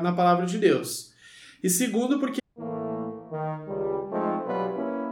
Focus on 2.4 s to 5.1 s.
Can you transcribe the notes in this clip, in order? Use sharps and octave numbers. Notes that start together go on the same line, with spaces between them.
A2 E3 A3 A#3
D#3
C#2 G3
F3 G#3 A3 C4 D#4
B2 F#3 G3 F4 B4
A#3 C#4 E4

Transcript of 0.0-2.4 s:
na palavra de Deus. E segundo, porque